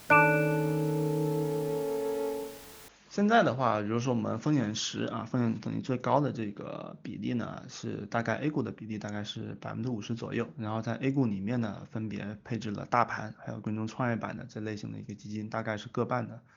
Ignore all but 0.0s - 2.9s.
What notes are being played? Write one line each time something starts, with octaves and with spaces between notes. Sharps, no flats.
D#3 A#3 C#4 D4 A4 F#6 D7 E7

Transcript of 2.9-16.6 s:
现在的话，比如说我们风险十啊，风险等级最高的这个比例呢，是大概 A 股的比例大概是百分之五十左右，然后在 A 股里面呢，分别配置了大盘还有跟踪创业板的这类型的一个基金，大概是各半的